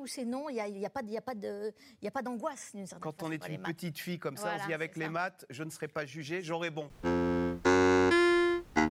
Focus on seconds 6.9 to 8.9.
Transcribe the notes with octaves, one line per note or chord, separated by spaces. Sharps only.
F2
F#2
F4
D#2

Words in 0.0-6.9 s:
ou c'est non. Il n'y a, y a, pas, y a pas d'angoisse quand on est une petite fille comme ça, on se dit avec les maths, je ne serai pas jugée, j'aurai bon.